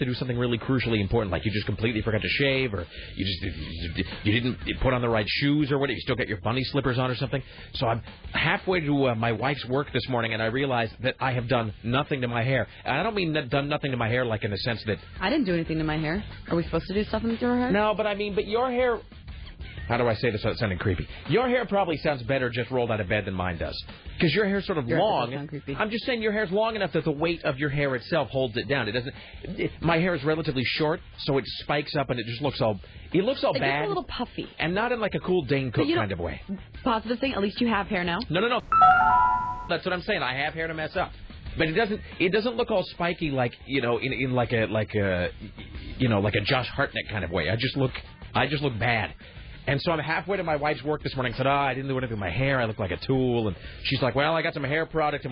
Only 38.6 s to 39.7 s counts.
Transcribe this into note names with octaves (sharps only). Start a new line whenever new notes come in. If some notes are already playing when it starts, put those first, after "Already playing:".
E6
F#5
F6
A5
B5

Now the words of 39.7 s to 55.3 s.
That's what I'm saying. I have hair to mess up, but it doesn't. It doesn't look all spiky like you know in in like a like a you know like a Josh Hartnett kind of way. I just look. I just look bad. And so I'm halfway to my wife's work this morning. Said, "Ah, I didn't do anything with my hair. I look like a tool." And she's like, "Well, I got some hair product in